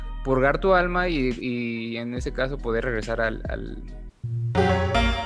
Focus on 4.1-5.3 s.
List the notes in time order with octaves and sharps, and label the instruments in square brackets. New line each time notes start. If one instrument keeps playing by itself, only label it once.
[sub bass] A#2
[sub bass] F2 [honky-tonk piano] F#3 G4
[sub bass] F2 [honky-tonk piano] C#5
[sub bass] A1 [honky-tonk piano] A#3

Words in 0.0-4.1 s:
purgar tu alma y, en ese caso poder regresar al, al,